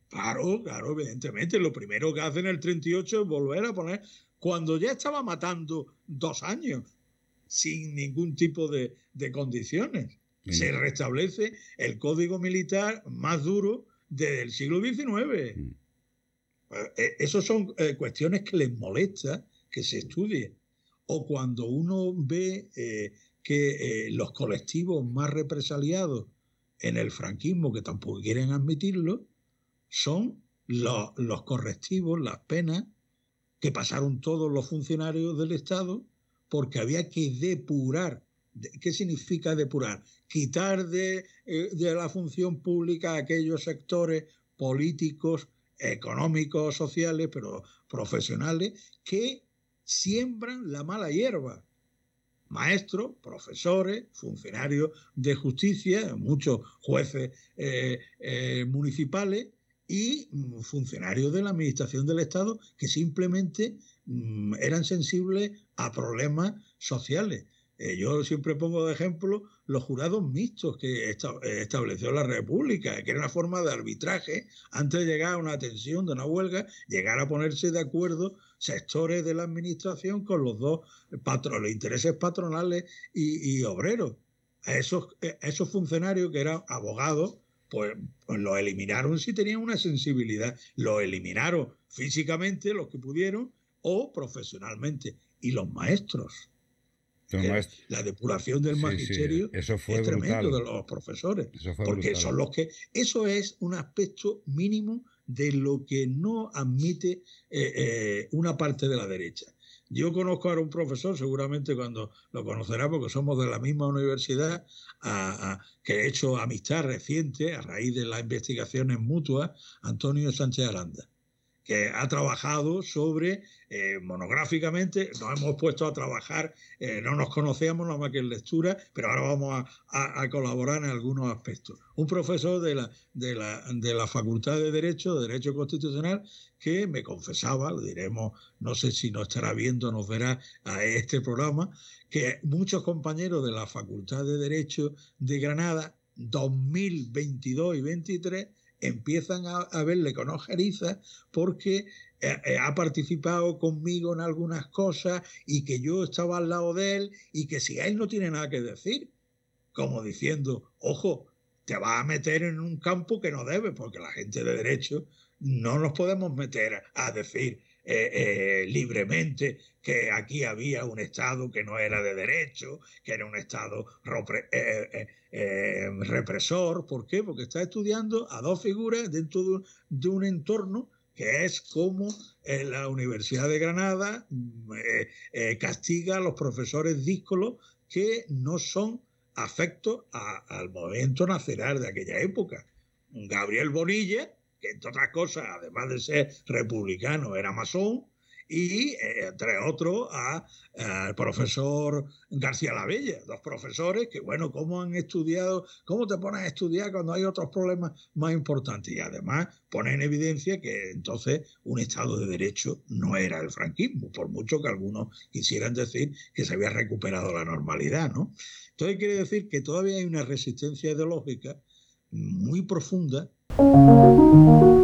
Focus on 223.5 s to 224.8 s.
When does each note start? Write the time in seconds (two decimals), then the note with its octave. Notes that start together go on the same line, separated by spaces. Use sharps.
223.59 C#4
223.74 C#3
223.88 A#3
224.03 F#4
224.18 D#4
224.32 D#3
224.47 A#3
224.61 F#4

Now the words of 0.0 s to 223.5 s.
Claro, claro, evidentemente. Lo primero que hace en el 38 es volver a poner, cuando ya estaba matando dos años, sin ningún tipo de, de condiciones. Se restablece el código militar más duro del siglo XIX. Mm. Eh, Esas son eh, cuestiones que les molesta que se estudie. O cuando uno ve eh, que los colectivos más represaliados en el franquismo, que tampoco quieren admitirlo, son los, correctivos, las penas que pasaron todos los funcionarios del Estado porque había que depurar. ¿Qué significa depurar? Quitar de, de la función pública aquellos sectores políticos económicos, sociales, pero profesionales, que siembran la mala hierba. Maestros, profesores, funcionarios de justicia, muchos jueces eh, eh, municipales y mm, funcionarios de la Administración del Estado que simplemente mm, eran sensibles a problemas sociales. Eh, yo siempre pongo de ejemplo los jurados mixtos que estableció la República, que era una forma de arbitraje antes de llegar a una tensión de una huelga, llegar a ponerse de acuerdo sectores de la administración con los dos patrones, intereses patronales y, obreros. A esos, eh, esos funcionarios que eran abogados, pues, pues los eliminaron si tenían una sensibilidad, los eliminaron físicamente los que pudieron o profesionalmente. Y los maestros la depuración del magisterio eso fue es tremendo de los profesores. porque son los que. Eso es un aspecto mínimo de lo que no admite eh, eh, una parte de la derecha. Yo conozco a un profesor, seguramente cuando lo conocerá, porque somos de la misma universidad, que he hecho amistad reciente a raíz de las investigaciones mutuas, Antonio Sánchez Aranda que ha trabajado sobre eh, monográficamente, nos hemos puesto a trabajar, eh, no nos conocíamos nada más que en lectura, pero ahora vamos a, colaborar en algunos aspectos. Un profesor de la, de, la, de la Facultad de Derecho, de Derecho Constitucional, que me confesaba, lo diremos, no sé si nos estará viendo, nos verá a este programa, que muchos compañeros de la Facultad de Derecho de Granada, 2022 y 23, empiezan a, verle con ojeriza porque eh, eh, ha participado conmigo en algunas cosas y que yo estaba al lado de él y que si él no tiene nada que decir, como diciendo, ojo, te vas a meter en un campo que no debe, porque la gente de derecho no nos podemos meter a decir eh, eh, libremente que aquí había un Estado que no era de derecho, que era un Estado eh, represor. ¿Por qué? Porque está estudiando a dos figuras dentro de un, entorno que es como la Universidad de Granada castiga a los profesores díscolos que no son afectos al movimiento nacional de aquella época. Gabriel Bonilla entre otras cosas, además de ser republicano, era masón, y eh, entre otros al profesor García Lavella, dos profesores que, bueno, ¿cómo han estudiado? ¿Cómo te pones a estudiar cuando hay otros problemas más importantes? Y además pone en evidencia que entonces un Estado de Derecho no era el franquismo, por mucho que algunos quisieran decir que se había recuperado la normalidad, ¿no? Entonces quiere decir que todavía hay una resistencia ideológica muy profunda